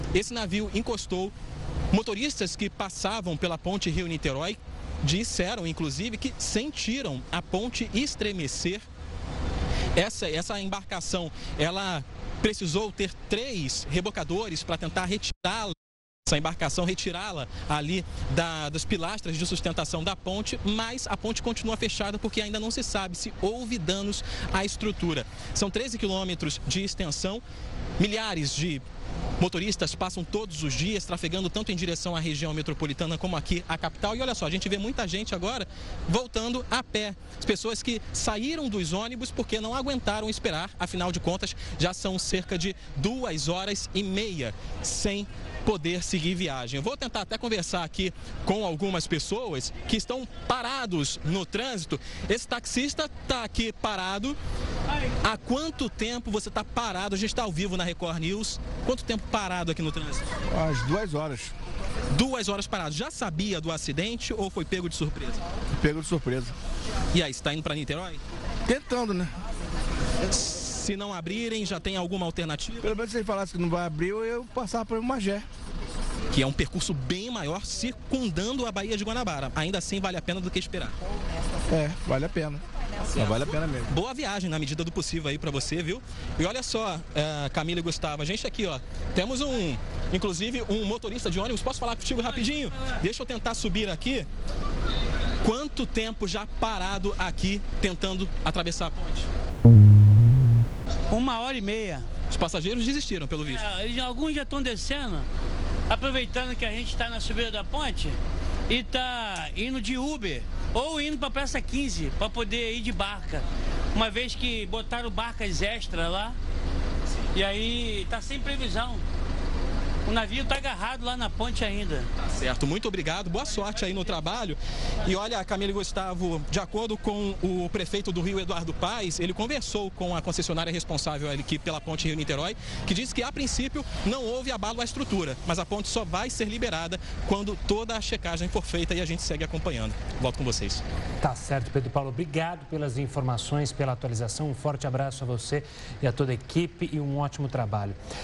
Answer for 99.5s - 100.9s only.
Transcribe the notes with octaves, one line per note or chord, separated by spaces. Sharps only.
A#2
G#2
A#2
C3
A#2